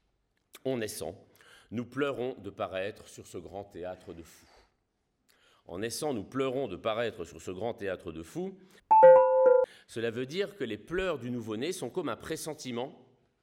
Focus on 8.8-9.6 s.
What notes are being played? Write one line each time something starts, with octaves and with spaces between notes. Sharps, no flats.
A5
C5
B5
B4